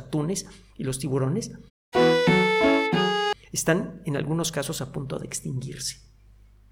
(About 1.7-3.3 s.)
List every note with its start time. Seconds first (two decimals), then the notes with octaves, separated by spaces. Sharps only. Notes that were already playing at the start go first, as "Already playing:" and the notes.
1.94 E3 B3 F#4 B4
2.27 F#3 A4
2.61 C#4 E4
2.93 F#3 G#4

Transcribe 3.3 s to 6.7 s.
están en algunos casos a punto de extinguirse.